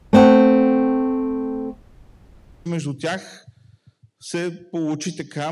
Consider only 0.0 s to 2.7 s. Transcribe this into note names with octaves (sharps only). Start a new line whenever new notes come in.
A3 C4 F#5